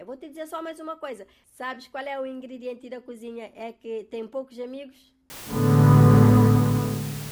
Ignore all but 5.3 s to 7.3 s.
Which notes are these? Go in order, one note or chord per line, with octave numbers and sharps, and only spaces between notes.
A1 A2 D3 G#3 B3